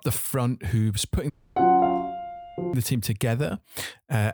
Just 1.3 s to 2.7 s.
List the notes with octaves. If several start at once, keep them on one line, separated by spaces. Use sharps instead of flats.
F#3 C#4 F4 F#5
F5
F3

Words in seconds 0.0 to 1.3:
the front who's putting